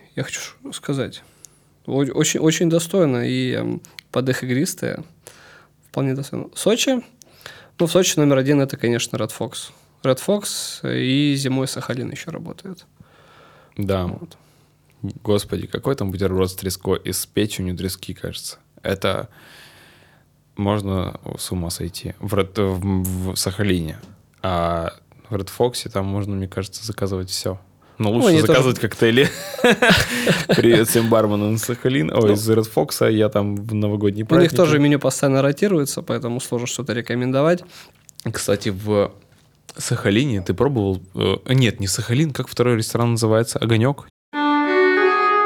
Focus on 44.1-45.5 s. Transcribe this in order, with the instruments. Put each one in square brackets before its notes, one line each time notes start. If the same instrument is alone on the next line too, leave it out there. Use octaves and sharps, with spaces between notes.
[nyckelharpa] D4
F#4
G#4